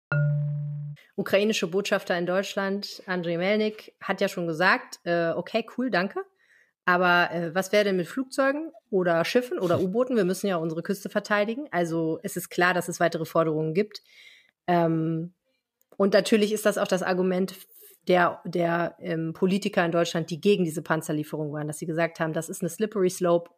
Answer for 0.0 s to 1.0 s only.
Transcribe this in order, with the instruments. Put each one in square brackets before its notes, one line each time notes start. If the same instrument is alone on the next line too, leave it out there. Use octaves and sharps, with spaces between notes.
[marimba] D3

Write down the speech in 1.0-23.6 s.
ukrainische Botschafter in Deutschland, Andrei Melnik, hat ja schon gesagt, äh, okay, cool, danke. Aber äh, was wäre denn mit Flugzeugen oder Schiffen oder U-Booten? Wir müssen ja unsere Küste verteidigen. Also es ist klar, dass es weitere Forderungen gibt. Ähm, und natürlich ist das auch das Argument der, der ähm, Politiker in Deutschland, die gegen diese Panzerlieferung waren, dass sie gesagt haben, das ist eine slippery slope.